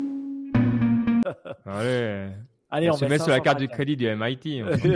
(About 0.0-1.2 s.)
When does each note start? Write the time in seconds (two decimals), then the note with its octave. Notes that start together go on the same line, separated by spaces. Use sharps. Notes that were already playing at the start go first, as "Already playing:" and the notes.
Already playing: C#4
0.55 A#2 B3
0.81 A#3
1.07 A#3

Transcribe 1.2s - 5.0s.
Allez, Allez, on on se met sur la 500 carte du crédit du MIT.